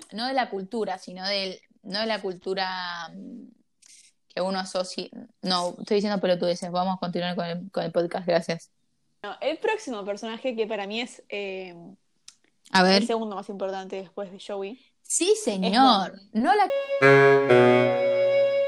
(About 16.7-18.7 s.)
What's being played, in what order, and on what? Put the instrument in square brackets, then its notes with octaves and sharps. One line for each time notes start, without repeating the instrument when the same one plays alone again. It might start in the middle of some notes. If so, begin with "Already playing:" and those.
Already playing: [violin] C#5
[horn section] C#3
[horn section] B2 [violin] C#5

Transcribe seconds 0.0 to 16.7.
no de la cultura, sino del, no de la cultura mm, que uno asocia. No, estoy diciendo pelotudeces. Vamos a continuar con el, con el podcast, gracias. No, el próximo personaje que para mí es eh, A ver. el segundo más importante después de Joey. Sí, señor. No la